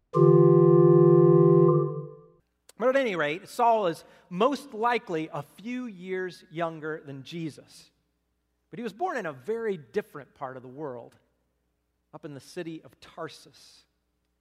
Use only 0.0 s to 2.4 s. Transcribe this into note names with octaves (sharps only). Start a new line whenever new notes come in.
D3 E3 F4 G4